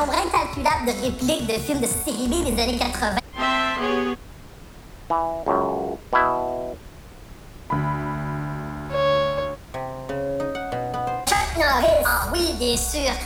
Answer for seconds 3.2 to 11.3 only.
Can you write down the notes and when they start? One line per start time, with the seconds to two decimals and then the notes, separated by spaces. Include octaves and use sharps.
3.37 C4 E5 G5 A5 C6
3.79 B3 G4 G#4 C#5
5.10 E3
5.46 C#2 F#2
6.13 B2 E4
7.70 D2 B5
8.91 C#5
9.74 C3
10.09 C#3
10.40 D#4
10.55 F#5
10.72 B2
10.94 B3
11.07 C5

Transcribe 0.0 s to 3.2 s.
nombre incalculable de répliques de films de série B des années 80.